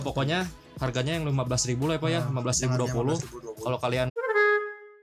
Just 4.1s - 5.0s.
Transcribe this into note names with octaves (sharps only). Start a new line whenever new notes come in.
A#4
C5
A4
G#4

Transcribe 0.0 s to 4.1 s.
pokoknya harganya yang 15.000 ribu lah ya pak ya. Nah, 15.000 yang 20 15.020. kalau kalian